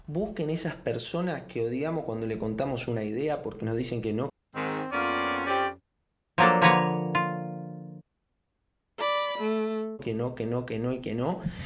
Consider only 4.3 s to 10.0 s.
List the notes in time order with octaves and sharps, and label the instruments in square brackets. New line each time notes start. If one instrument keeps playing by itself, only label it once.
[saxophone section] G#2 D#3 [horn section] C4
[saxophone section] F2 C#4 [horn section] A#3 B3 F4 [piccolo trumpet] D5
[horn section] C4 G4 [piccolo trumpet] D5
[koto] F3 F#3 A#3 D4 A4
D3 F3 A#3 B4 C#5 A#5
F4
[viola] D5 B5
A3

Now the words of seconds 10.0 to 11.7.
que no, que no, que no y que no.